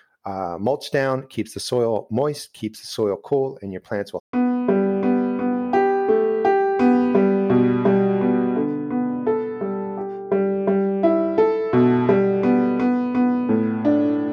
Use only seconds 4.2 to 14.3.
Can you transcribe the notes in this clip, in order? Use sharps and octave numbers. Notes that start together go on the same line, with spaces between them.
B3
G3
B3
B3
G4
A3
G4
B3
G3
B2
G3
B3
D3
B3
A4
G3
G4
G3
G3
E4
A4
B2
G3
B3
B3
B3
A2
D4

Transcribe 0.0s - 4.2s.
uh, mulch down, keeps the soil moist, keeps the soil cool, and your plants will